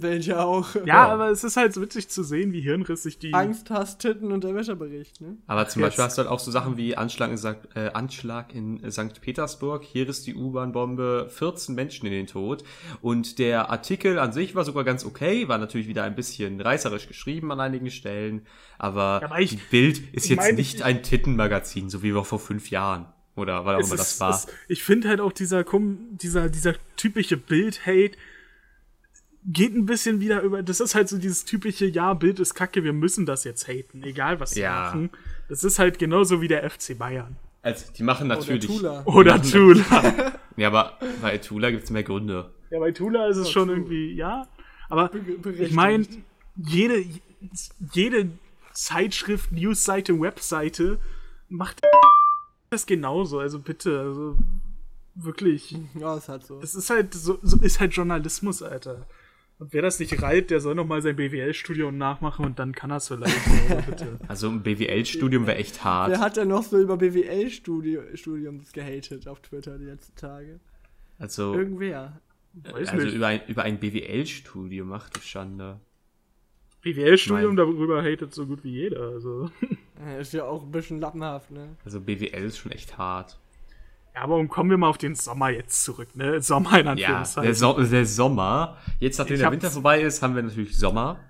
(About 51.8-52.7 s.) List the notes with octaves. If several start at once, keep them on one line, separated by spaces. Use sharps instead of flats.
D5
B5
D6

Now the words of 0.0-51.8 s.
Welt ja auch. Ja, aber es ist halt so witzig zu sehen, wie hirnrissig die. Angst, Hass, Titten und der Wäscherbericht, ne? Aber zum Jetzt- Beispiel hast du halt auch so Sachen wie Anschlag in, St. Äh, Anschlag in St. Petersburg. Hier ist die U-Bahn-Bombe, 14 Menschen in den Tod. Und der Artikel an sich war sogar ganz okay, war natürlich wieder ein bisschen reißerisch geschrieben an einigen Stellen. Aber, Ja, aber ich- die Bild ist jetzt meine, nicht ich- ein Tittenmagazin, so wie noch vor fünf Jahren. Oder weil auch immer das war. es- ich finde halt auch dieser, dieser, dieser typische Bild-Hate geht ein bisschen wieder über. Das ist halt so dieses typische, ja, Bild ist kacke, wir müssen das jetzt haten, egal was sie Ja. machen. Das ist halt genauso wie der FC Bayern. Also, die machen Oder natürlich. Tula. Oder Tula. Ja, aber bei Tula gibt's mehr Gründe. Ja, bei Tula ist es schon irgendwie, ja. Aber ich meine, jede, jede Zeitschrift, Newsseite, Webseite macht